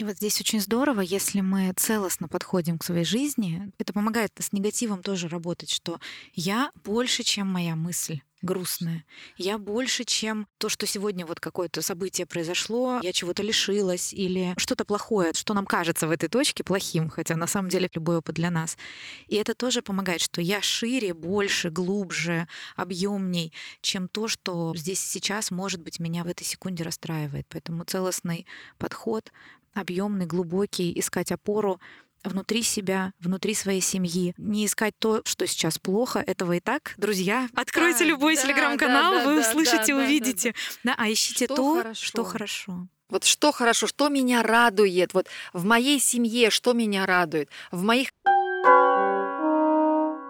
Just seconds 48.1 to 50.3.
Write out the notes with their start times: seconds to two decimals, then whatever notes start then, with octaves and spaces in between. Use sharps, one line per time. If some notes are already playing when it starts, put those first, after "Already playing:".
48.26 F#4 G5
48.64 C#4 B4 C#5
48.96 G3
49.41 D#4